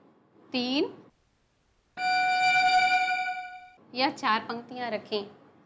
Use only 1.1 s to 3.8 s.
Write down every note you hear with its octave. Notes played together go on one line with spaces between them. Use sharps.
F#5 D7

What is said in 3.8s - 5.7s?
या चार पंक्तियाँ रखी।